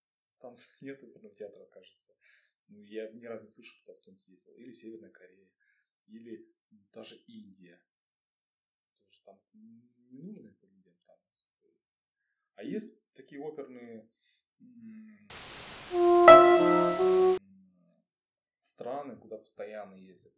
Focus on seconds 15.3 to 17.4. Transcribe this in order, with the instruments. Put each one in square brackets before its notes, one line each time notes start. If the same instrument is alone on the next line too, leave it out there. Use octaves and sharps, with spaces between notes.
[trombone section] F4
[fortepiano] E5
[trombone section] F3 D#4
F#3 F#4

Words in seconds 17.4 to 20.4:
страны, куда постоянно ездят.